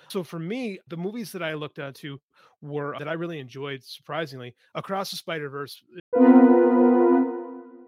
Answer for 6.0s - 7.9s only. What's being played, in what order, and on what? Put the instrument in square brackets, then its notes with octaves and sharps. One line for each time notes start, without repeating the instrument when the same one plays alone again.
[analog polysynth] B3 C4 F4 A#4 B4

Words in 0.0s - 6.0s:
So for me, the movies that I looked at to were that I really enjoyed. Surprisingly, Across the Spider Verse